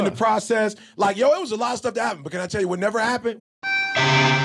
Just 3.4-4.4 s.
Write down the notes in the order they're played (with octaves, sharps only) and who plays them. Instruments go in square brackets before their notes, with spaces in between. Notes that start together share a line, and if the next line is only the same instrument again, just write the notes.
[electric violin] G5
[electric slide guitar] C#3 G4 E5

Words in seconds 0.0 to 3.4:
in the process. Like, yo, it was a lot of stuff that happened. But can I tell you what never happened?